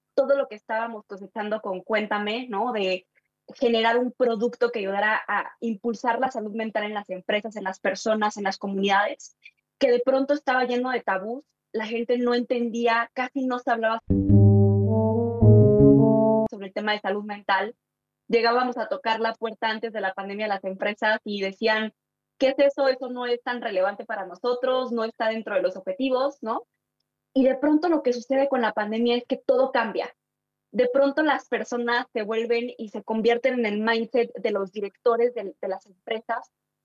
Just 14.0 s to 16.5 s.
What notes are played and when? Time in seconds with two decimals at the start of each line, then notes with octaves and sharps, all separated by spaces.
14.10 G2
14.29 G#2 G3
14.85 A3
15.13 A#3
15.42 A2 G#3
15.61 C3
15.80 C#3
15.98 A3